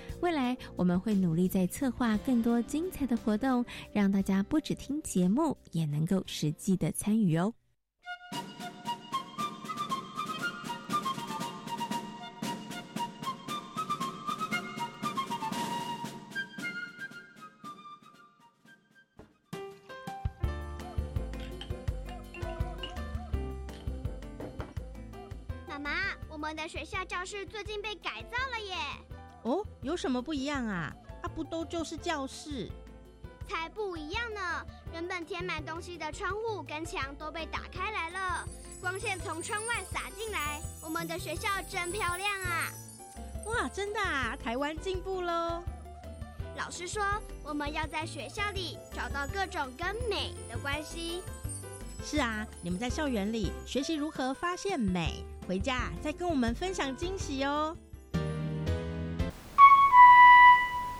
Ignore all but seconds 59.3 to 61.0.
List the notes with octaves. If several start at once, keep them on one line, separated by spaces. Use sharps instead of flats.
C#6
B5